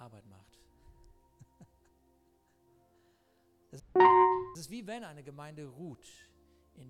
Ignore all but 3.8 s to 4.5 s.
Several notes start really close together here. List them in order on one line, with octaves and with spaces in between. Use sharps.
F#4 A#5 C6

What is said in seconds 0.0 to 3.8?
Arbeit macht. Es